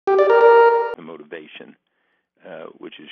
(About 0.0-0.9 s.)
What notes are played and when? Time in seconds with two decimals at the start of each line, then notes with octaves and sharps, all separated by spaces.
0.07 G4
0.19 D5
0.30 A#4
0.41 A#4